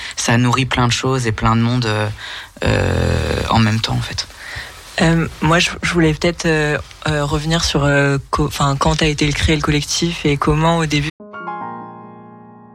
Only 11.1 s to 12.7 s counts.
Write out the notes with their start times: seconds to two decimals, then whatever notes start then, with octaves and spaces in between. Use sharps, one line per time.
11.20 G#3
11.33 C#6 F6
11.40 F3
11.47 G#5 C6
11.61 A#2 G5 A#5
11.82 A#2
12.03 G#3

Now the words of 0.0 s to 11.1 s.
ça nourrit plein de choses et plein de monde euh, euh, en même temps en fait. Euh, moi, je, je voulais peut-être euh, euh, revenir sur euh, enfin quand a été créé le collectif et comment au début,